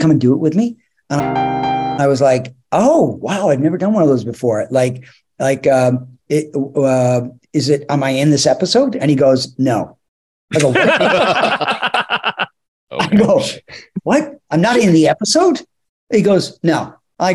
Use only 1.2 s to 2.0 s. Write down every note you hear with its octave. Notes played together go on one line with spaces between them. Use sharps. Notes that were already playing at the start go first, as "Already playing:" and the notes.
Already playing: C2 C3 D#3 F5
G5
G5